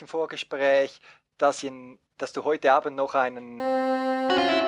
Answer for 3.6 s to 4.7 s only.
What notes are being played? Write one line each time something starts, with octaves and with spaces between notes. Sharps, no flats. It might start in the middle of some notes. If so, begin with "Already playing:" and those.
Already playing: C4
C#4 F#4
F4
E4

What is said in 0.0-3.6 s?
im Vorgespräch, dass in dass du heute Abend noch einen